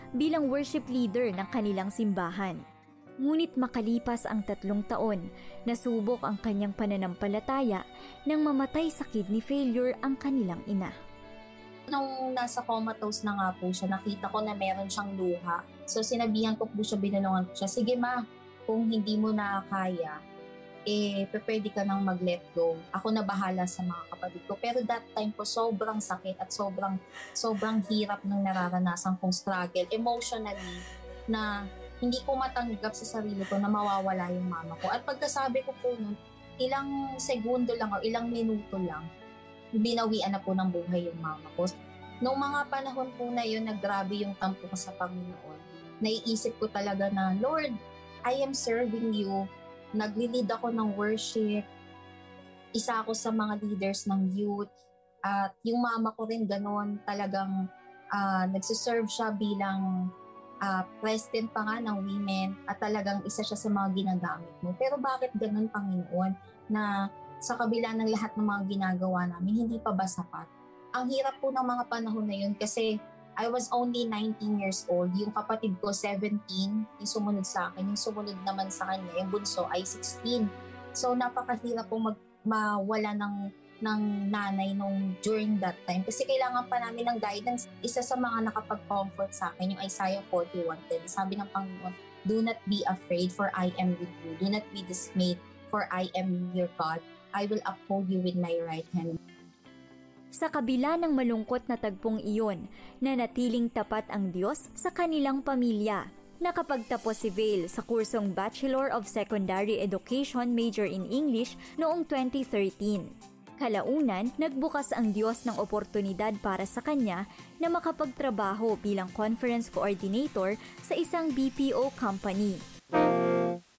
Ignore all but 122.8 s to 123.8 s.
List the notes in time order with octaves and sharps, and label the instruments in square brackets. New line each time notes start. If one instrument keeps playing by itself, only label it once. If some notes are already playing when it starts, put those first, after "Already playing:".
[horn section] C3 F3 A#3 D#4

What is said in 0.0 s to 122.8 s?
bilang worship leader ng kanilang simbahan. Ngunit makalipas ang tatlong taon, nasubok ang kanyang pananampalataya nang mamatay sa kidney failure ang kanilang ina. Nung nasa comatose na nga po siya, nakita ko na meron siyang luha. So sinabihan ko po siya, binanungan ko siya, sige ma, kung hindi mo na kaya, eh, pwede ka nang mag-let go. Ako na bahala sa mga kapatid ko. Pero that time po, sobrang sakit at sobrang, sobrang hirap ng nararanasan kong struggle emotionally na hindi ko matanggap sa sarili ko na mawawala yung mama ko. At pagkasabi ko po nun, ilang segundo lang o ilang minuto lang, binawian na po ng buhay yung mama ko. Noong mga panahon po na yun, naggrabe yung tampo ko sa Panginoon. Naiisip ko talaga na, Lord, I am serving you nagli-lead ako ng worship. Isa ako sa mga leaders ng youth. At yung mama ko rin ganoon, talagang uh, nagsiserve siya bilang uh, president pa nga ng women at talagang isa siya sa mga ginagamit mo. Pero bakit ganun, Panginoon, na sa kabila ng lahat ng mga ginagawa namin, hindi pa ba sapat? Ang hirap po ng mga panahon na yun kasi I was only 19 years old. Yung kapatid ko, 17, yung sumunod sa akin. Yung sumunod naman sa kanya, yung bunso ay 16. So, napakahirap po mag, mawala ng ng nanay nung during that time. Kasi kailangan pa namin ng guidance. Isa sa mga nakapag-comfort sa akin, yung Isaiah 41.10. Sabi ng Panginoon, Do not be afraid, for I am with you. Do not be dismayed, for I am your God. I will uphold you with my right hand. Sa kabila ng malungkot na tagpong iyon, nanatiling tapat ang Diyos sa kanilang pamilya. Nakapagtapos si Vale sa kursong Bachelor of Secondary Education major in English noong 2013. Kalaunan, nagbukas ang Diyos ng oportunidad para sa kanya na makapagtrabaho bilang conference coordinator sa isang BPO company.